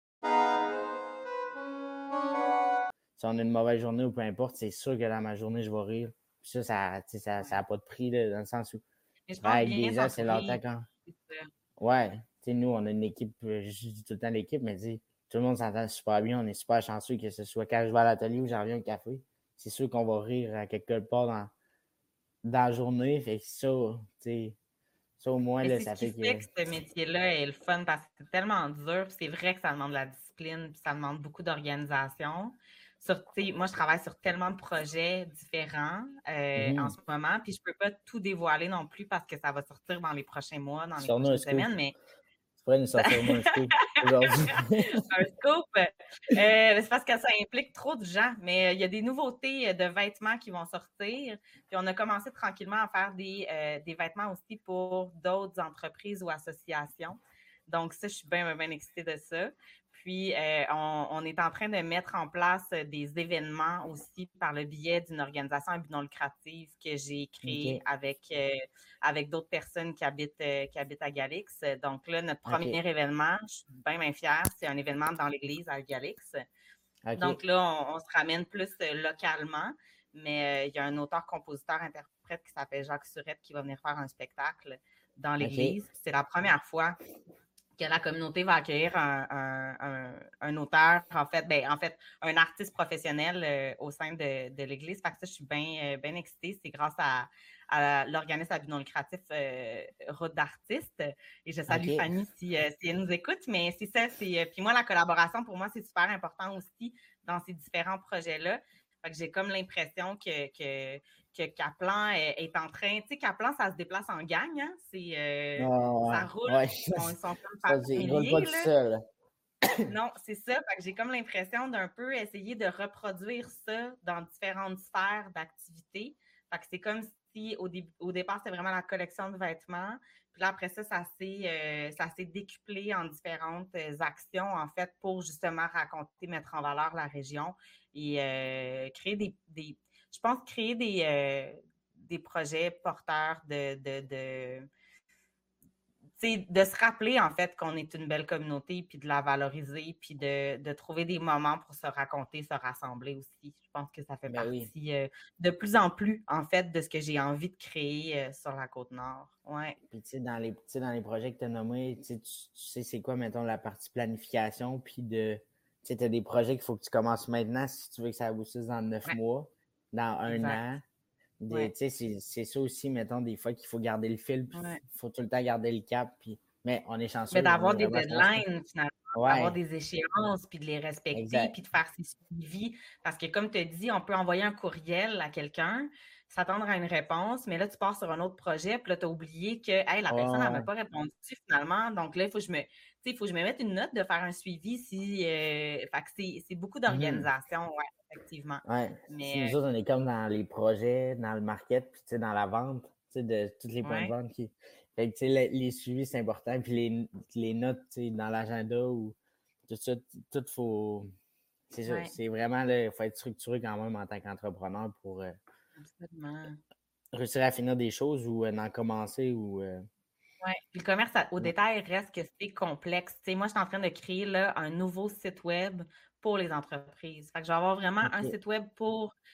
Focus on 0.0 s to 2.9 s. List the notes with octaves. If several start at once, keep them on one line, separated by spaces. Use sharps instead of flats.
B3 D#4 G#4 B4 F5 A#5
C5
B4
C#4
C#4 D4 C#5
B4 F#5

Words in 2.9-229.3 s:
si on a une mauvaise journée ou peu importe, c'est sûr que dans ma journée, je vais rire ça, ça n'a ça, pas de prix là, dans le sens où avec des c'est longtemps quand. Ouais. sais nous, on a une équipe, euh, je dis tout le temps l'équipe, mais dis, tout le monde s'entend super bien, on est super chanceux que ce soit quand je vais à l'atelier ou j'en reviens au café. C'est sûr qu'on va rire à quelque part dans, dans la journée. Fait que ça, tu sais, ça au moins, là, ça fait que. que ce métier-là est le fun parce que c'est tellement dur. C'est vrai que ça demande de la discipline, puis ça demande beaucoup d'organisation moi, je travaille sur tellement de projets différents euh, en ce moment, puis je peux pas tout dévoiler non plus parce que ça va sortir dans les prochains mois, dans les prochaines semaines, mais un scoop. Euh, c'est parce que ça implique trop de gens, mais euh, il y a des nouveautés de vêtements qui vont sortir. Puis on a commencé tranquillement à faire des, des vêtements aussi pour d'autres entreprises ou associations. Donc, ça, je suis bien, bien excitée de ça. Puis, euh, on, est en train de mettre en place des événements aussi par le biais d'une organisation à but non lucratif que j'ai créée avec, euh, avec d'autres personnes qui habitent, euh, qui habitent à Galix. Donc là, notre premier événement, je suis bien, bien fière, c'est un événement dans l'église à Galix. Donc là, on, se ramène plus localement, mais il y a un auteur, compositeur, interprète qui s'appelle Jacques Surette qui va venir faire un spectacle dans l'église. C'est la première fois que la communauté va accueillir un, auteur, en fait, ben, en fait, un artiste professionnel euh, au sein de, de l'Église. Fait que ça, je suis bien euh, bien excitée. C'est grâce à, l'organisme à but non lucratif euh, Route d'artistes. Et je salue Fanny si, si, elle nous écoute. Mais c'est ça, c'est. Puis moi, la collaboration, pour moi, c'est super important aussi dans ces différents projets-là. Fait que j'ai comme l'impression que, que, que Kaplan est, en train. Tu sais, Kaplan, ça se déplace en gang, hein? C'est, euh, ah, Ça roule. Ils sont, comme par milliers, pas seul. non, c'est ça. Fait que j'ai comme l'impression d'un peu essayer de reproduire ça dans différentes sphères d'activité. Fait que c'est comme si au, au départ, c'était vraiment la collection de vêtements. Puis là, après ça, ça s'est, euh, décuplé en différentes euh, actions, en fait, pour justement raconter, mettre en valeur la région et euh, créer des, des, je pense, créer des, des projets porteurs de de se rappeler en fait qu'on est une belle communauté, puis de la valoriser, puis de, de, trouver des moments pour se raconter, se rassembler aussi. Je pense que ça fait ben partie euh, de plus en plus en fait de ce que j'ai envie de créer euh, sur la côte nord. Ouais. Puis tu sais, dans les, dans les projets que tu as nommés, tu sais c'est quoi, mettons, la partie planification, puis de tu sais, as des projets qu'il faut que tu commences maintenant si tu veux que ça aboutisse dans neuf mois, dans un an. C'est ça aussi, mettons, des fois qu'il faut garder le fil, il faut tout le temps garder le cap. Puis, mais on est chanceux. Mais d'avoir des deadlines, finalement. avoir des échéances, puis de les respecter, puis de faire ses suivis. Parce que comme tu as dit, on peut envoyer un courriel à quelqu'un, s'attendre à une réponse, mais là, tu pars sur un autre projet, puis là, tu as oublié que hey, la personne n'a pas répondu finalement. Donc là, il faut que je me. il faut que je me mette une note de faire un suivi si. Euh, fait que c'est beaucoup mm-hmm. d'organisation, ouais, effectivement. Ouais. Mais, si nous autres, on est comme dans les projets, dans le market, puis dans la vente, de tous les points de vente qui. Fait que, les, les suivis, c'est important. Puis les, les notes dans l'agenda ou tout ça, tout faut. C'est. C'est vraiment il faut être structuré quand même en tant qu'entrepreneur pour. Euh, réussir à finir des choses ou euh, en commencer ou. Euh, oui, le commerce au détail reste que c'est complexe. moi, je suis en train de créer là, un nouveau site web pour les entreprises. Fait que je vais avoir vraiment un site web pour